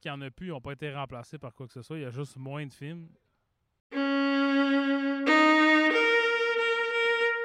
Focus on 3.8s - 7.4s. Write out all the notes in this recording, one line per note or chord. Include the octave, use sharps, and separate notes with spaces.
C#4
D#4
A#4
A#4
A#4